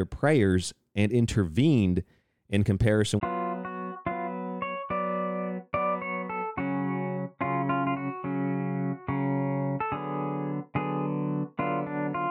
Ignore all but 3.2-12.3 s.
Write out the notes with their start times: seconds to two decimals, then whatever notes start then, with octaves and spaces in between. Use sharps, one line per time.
3.23 F#3 B3 F4
3.65 F#4
4.06 F#3 B3 F4
4.62 C#5
4.90 F#3 B3 D5
5.74 F#3 B3 D5
6.02 C#5
6.29 A4
6.57 C#3 F#3 C#4 F#4
7.41 C#3 F#3 C#4 F4
7.69 F4
7.87 F4
7.97 F#4
8.24 C#3 F#3 C#4
9.08 C#3 F#3 C#4
9.80 A4
9.92 D3 F#3 B3 G#4
10.75 D3 F#3 B3 G#4
11.59 D3 F#3 B3 F4
11.86 D4
12.14 F4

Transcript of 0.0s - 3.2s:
prayers and intervened in comparison